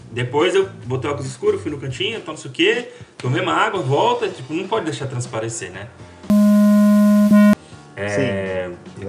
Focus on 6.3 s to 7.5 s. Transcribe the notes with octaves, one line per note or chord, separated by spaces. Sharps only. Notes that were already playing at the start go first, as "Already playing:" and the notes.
Already playing: G#3
G#3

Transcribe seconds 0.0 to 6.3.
Depois eu botei óculos escuros, fui no cantinho, tal, não sei o quê, tomei uma água, volta, tipo, não pode deixar transparecer, né?